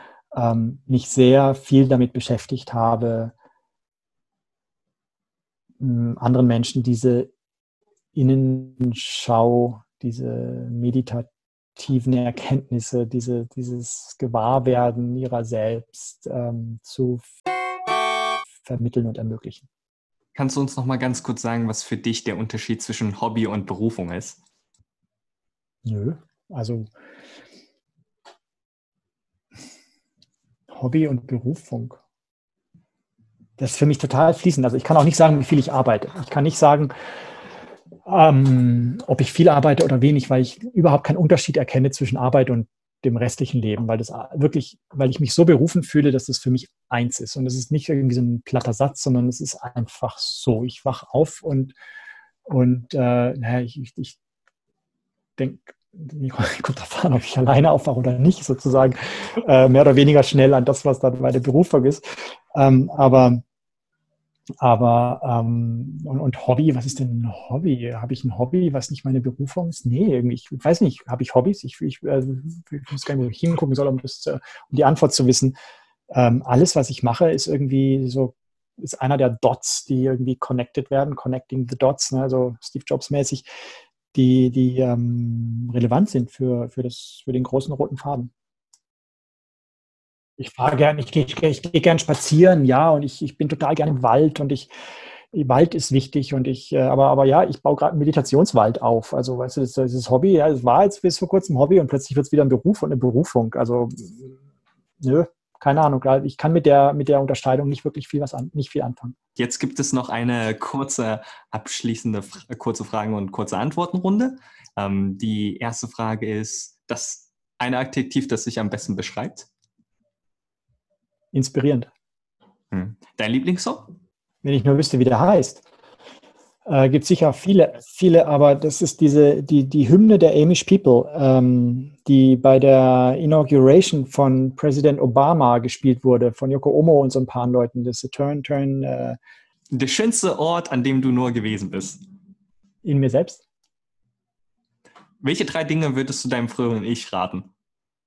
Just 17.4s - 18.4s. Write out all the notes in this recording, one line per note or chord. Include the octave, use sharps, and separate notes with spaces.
F#4 C5
A3 F#4 G5 C#6 D6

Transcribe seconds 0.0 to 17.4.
ähm, mich sehr viel damit beschäftigt habe, anderen Menschen diese Innenschau, diese meditativen Erkenntnisse, diese, dieses Gewahrwerden ihrer selbst ähm, zu